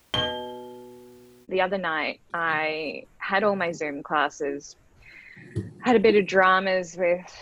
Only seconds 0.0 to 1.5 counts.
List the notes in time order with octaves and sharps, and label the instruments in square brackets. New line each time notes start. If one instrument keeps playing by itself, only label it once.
[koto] B2 [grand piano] G7